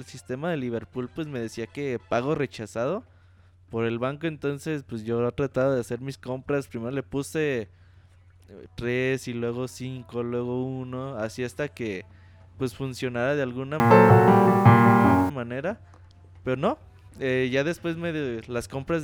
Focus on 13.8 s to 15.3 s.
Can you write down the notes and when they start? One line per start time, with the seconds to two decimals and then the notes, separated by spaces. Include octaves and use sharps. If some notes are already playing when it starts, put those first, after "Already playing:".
Already playing: A#2
13.90 F#3 A4 C5
14.10 A#2 F#4 A4
14.28 G3
14.47 G3
14.65 A#2
14.85 G3
15.04 F#2